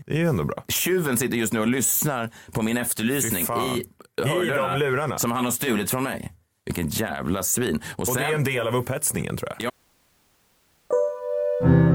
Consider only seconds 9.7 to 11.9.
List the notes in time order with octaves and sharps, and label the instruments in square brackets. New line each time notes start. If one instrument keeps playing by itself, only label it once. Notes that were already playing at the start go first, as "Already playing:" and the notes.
[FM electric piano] B4 D5
[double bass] E2 C3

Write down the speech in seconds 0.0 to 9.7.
Det är ju ändå bra. Tjuven sitter just nu och lyssnar på min efterlysning i I de lurarna. som han har stulit från mig. Vilken jävla svin. Och, Och sen, det är en del av upphetsningen tror jag.